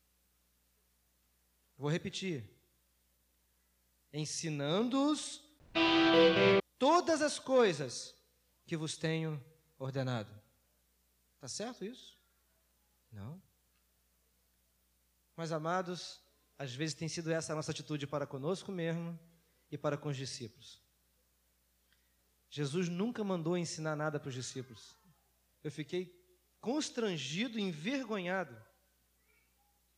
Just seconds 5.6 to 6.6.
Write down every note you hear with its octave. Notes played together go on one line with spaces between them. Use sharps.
B3 E4 G4
F#3 B4
B2 G3